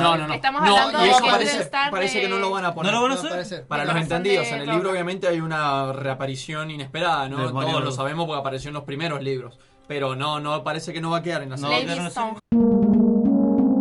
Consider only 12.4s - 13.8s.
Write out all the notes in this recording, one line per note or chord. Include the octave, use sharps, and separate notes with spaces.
A#3
G#3
G3
G#3
A#3
C#4
C4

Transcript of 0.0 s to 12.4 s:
no, no, no. Estamos No, hablando de eso parece, parece que no lo van a poner. ¿No lo van a hacer? Para los entendidos, de en el libro obviamente hay una reaparición inesperada, ¿no? Todos lo sabemos porque apareció en los primeros libros. Pero no, no parece que no va a quedar en la No, serie.